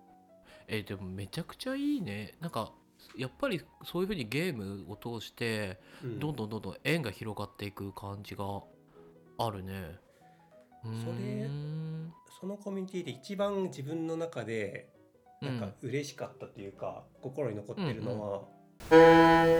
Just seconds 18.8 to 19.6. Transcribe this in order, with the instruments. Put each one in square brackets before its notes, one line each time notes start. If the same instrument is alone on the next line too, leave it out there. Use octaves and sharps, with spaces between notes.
[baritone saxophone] E3